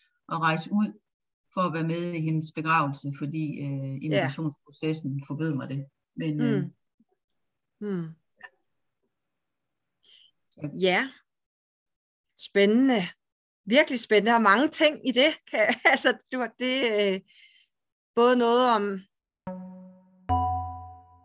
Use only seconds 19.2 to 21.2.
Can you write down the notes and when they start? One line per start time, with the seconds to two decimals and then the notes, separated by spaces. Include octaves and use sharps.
19.47 F#3
20.29 F2 F#5 B5